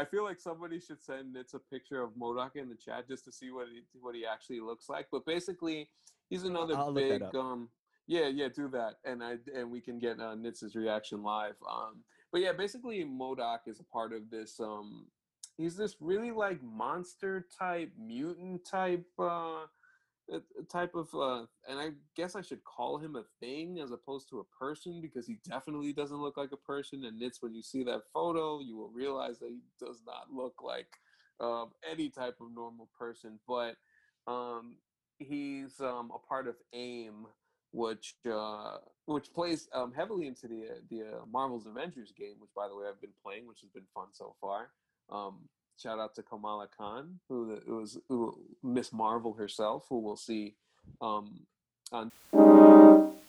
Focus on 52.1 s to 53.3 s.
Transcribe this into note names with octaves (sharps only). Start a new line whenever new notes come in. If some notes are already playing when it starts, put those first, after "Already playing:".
G3 G#3 C#4 D#4